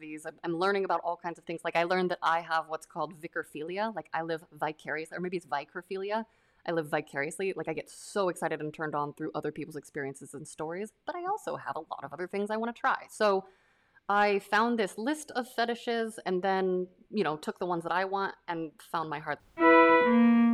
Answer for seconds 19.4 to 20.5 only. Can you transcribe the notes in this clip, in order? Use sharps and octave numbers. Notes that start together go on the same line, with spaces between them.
E4 B4
A#3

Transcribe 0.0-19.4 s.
these. I'm- I'm learning about all kinds of things. Like I learned that I have what's called vicarphilia, like I live vicariously, or maybe it's vicrophilia. I live vicariously. Like I get so excited and turned on through other people's experiences and stories, but I also have a lot of other things I want to try. So I found this list of fetishes and then, you know, took the ones that I want and found my hard